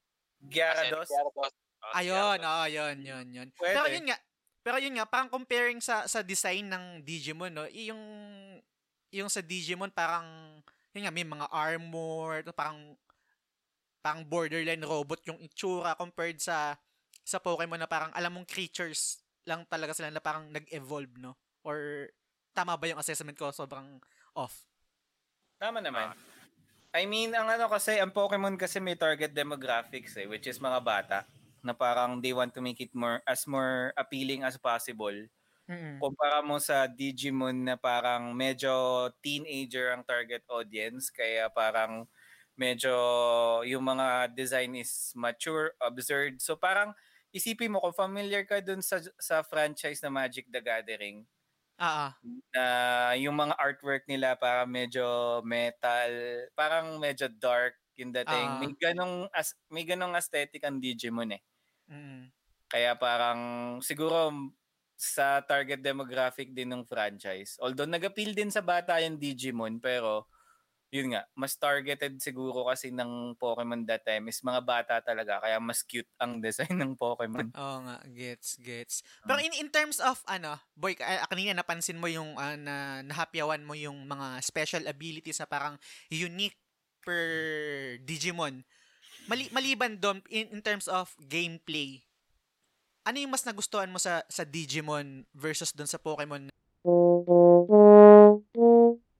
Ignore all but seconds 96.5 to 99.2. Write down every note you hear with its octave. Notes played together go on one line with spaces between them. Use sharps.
F3
F3
G#3
A#3